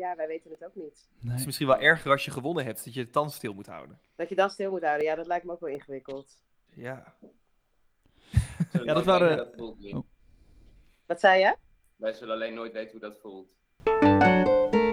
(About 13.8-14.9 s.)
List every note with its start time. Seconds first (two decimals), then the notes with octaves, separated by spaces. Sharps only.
13.87 A4
14.02 G2 D4 A5
14.21 F#3 D4 F#5
14.46 C5
14.73 A3 A#4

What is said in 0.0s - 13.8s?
Ja, wij weten het ook niet. Het Nee. is misschien wel erger als je gewonnen hebt, dat je de tand stil moet houden. Dat je dan stil moet houden, ja, dat lijkt me ook wel ingewikkeld. Ja. Ja, dat waren-. Oh. Wat zei je? Wij zullen alleen nooit weten hoe dat voelt.